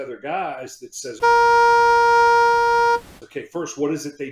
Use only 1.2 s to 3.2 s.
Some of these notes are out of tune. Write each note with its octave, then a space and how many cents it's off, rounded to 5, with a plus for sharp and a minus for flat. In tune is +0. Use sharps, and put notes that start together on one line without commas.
A#4 +15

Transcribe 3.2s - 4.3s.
okay, first, what is it they